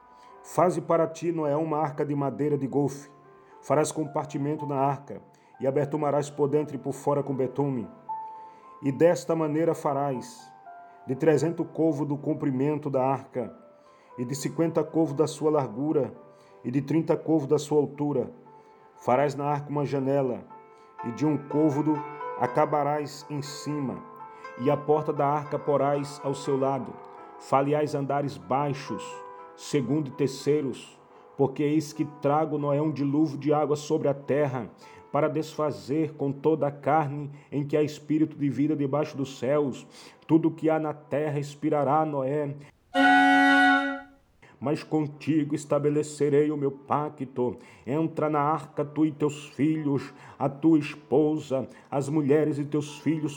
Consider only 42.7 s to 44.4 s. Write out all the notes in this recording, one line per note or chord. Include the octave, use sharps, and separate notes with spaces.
C#4 F#5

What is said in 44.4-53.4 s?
mas contigo estabelecerei o meu pacto. Entra na arca tu e teus filhos, a tua esposa, as mulheres e teus filhos